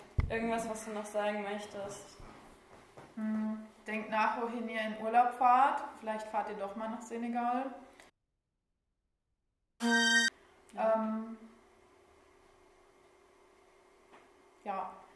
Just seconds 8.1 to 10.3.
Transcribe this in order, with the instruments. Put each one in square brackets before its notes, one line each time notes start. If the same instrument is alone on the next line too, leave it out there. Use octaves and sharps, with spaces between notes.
[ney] A#3 [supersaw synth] G6 A#6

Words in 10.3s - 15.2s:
Ja. Ähm, ja,